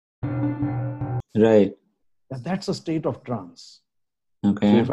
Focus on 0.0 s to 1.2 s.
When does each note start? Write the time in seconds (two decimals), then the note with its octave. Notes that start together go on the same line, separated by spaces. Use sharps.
0.23 B2 D4
0.43 D4
0.62 B2 D4
1.01 B2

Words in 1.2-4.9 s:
Right. That's a state of trance so Okay. if